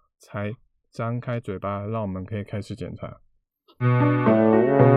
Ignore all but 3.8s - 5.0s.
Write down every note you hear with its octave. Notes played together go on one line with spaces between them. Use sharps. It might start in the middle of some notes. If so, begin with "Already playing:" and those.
Already playing: B2
D4
A2 A3
F#4
C#3
B2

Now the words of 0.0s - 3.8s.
才张开嘴巴让我们可以开始检查。